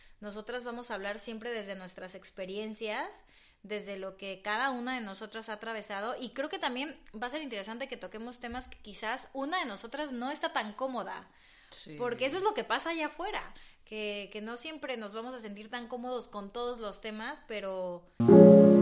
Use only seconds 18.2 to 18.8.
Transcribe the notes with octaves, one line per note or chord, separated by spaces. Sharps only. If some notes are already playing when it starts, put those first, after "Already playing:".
Already playing: A#2
F3 G#3 C#4